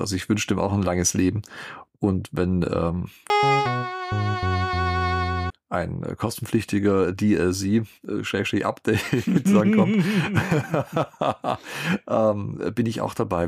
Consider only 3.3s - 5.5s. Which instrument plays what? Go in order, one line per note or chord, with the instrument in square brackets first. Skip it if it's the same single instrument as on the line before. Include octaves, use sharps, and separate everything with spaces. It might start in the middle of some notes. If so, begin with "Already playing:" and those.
Already playing: [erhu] G#4
[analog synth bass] C#3
[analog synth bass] B2 [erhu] F#4
[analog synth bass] G#2
F#2
F2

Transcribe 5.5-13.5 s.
ein äh, kostenpflichtiger DLC, äh, Schrägstrich Update dann kommt, ähm, bin ich auch dabei.